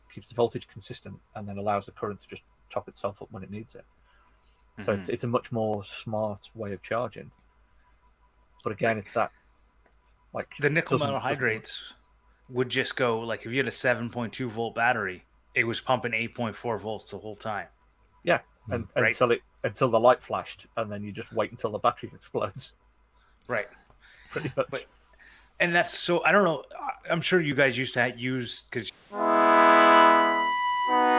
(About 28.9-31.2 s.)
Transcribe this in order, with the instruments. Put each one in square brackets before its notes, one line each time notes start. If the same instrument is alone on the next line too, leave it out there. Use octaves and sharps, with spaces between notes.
[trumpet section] G#3 B3 E4
B5
B3 D#4 F#4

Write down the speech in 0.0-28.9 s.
keeps the voltage consistent, and then allows the current to just top itself up when it needs it. So it's it's a much more smart way of charging. But again, it's that like The nickel doesn't- metal doesn't work. hydrides would just go like if you had a 7.2 volt battery, it was pumping 8.4 volts the whole time. Yeah, and Right. until it until the light flashed, and then you just wait until the battery explodes. Right. Pretty much. But- and that's so i don't know I- i'm sure you guys used to use because